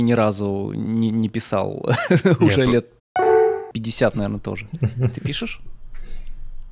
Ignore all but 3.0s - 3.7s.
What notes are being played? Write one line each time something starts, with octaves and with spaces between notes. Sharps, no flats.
F#4 G4 A4 F#5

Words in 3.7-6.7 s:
50, наверное, тоже. Ты пишешь?